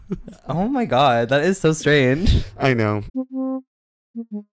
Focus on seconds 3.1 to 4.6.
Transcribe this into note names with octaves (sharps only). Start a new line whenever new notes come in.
C4
C4
A#3
G#3